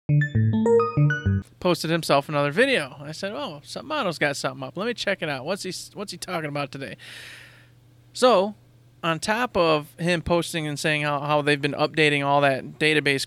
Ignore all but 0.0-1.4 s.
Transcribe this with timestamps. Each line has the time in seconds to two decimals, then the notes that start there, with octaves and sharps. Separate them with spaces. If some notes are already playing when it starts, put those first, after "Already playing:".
0.09 D3
0.21 A6
0.35 A2
0.53 A3
0.66 A#4
0.80 D#6
0.97 D3
1.10 F#6
1.26 G2